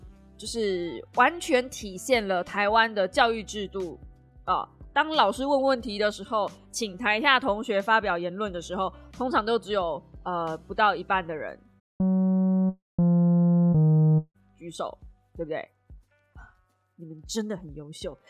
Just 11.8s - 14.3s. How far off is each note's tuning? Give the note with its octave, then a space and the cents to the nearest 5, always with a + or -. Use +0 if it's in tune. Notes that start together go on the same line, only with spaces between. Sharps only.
F#3 +25
F3 -15
D#3 +0